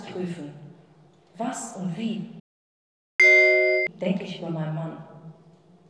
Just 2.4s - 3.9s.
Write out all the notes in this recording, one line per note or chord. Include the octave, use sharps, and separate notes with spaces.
F#4 C5 D#5 C7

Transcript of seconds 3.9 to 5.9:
denke ich über meinen Mann?